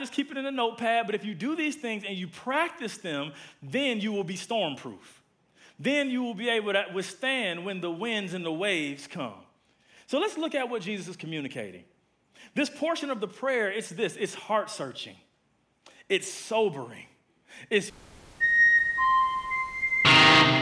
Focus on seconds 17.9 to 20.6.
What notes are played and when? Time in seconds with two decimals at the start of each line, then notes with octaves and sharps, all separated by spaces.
18.40 A#6
18.97 C6
19.50 C7
20.06 C3 D#3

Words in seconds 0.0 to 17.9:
just keep it in a notepad, but if you do these things and you practice them, then you will be stormproof. Then you will be able to withstand when the winds and the waves come. So let's look at what Jesus is communicating. This portion of the prayer, it's this it's heart searching, it's sobering. It's